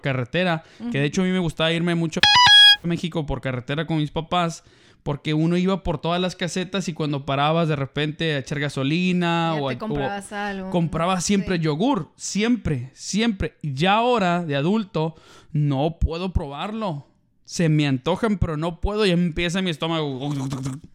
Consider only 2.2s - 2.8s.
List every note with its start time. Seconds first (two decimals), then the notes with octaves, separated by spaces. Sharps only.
2.24 G#5
2.36 B5
2.47 G#5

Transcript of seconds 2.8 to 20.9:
a México por carretera con mis papás, porque uno iba por todas las casetas y cuando parabas de repente a echar gasolina ya o, te a- comprabas algo. compraba siempre Sí. yogur, siempre, siempre. Y Ya ahora, de adulto, no puedo probarlo. Se me antojan, pero no puedo. Ya empieza mi estómago.